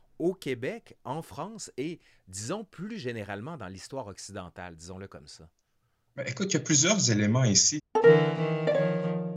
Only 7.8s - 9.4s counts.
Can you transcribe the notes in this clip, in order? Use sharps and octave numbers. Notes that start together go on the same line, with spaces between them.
A4
D3 E3 A#4
D#3
D5
D#3 F3 C#5